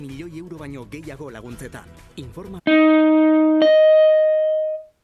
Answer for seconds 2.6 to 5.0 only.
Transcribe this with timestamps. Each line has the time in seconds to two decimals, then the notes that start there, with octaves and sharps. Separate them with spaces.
2.67 D#4
3.62 D#5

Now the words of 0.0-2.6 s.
milioi euro baino gehiago laguntzetan. Informa